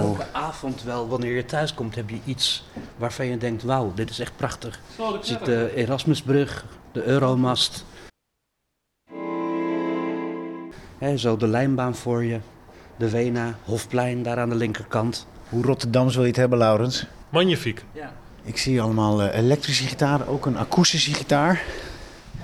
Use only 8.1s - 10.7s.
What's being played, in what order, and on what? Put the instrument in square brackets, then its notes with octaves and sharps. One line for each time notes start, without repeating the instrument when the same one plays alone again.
[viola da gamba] F3 G#3 C4 [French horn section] D4 G#4 A4 [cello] E4